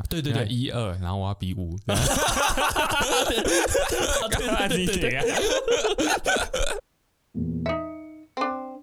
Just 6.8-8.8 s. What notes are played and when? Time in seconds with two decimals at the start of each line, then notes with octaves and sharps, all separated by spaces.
7.34 E2 A#2
7.66 D#4 E5 C#7
8.37 C4 D4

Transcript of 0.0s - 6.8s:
对对对一二，然后我要比五。对对对对对。